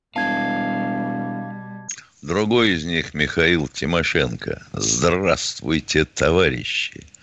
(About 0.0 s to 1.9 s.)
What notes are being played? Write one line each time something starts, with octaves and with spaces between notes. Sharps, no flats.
E1 B2 G3 F5 A5 G#6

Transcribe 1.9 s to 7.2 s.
Другой из них Михаил Тимошенко. Здравствуйте, товарищи.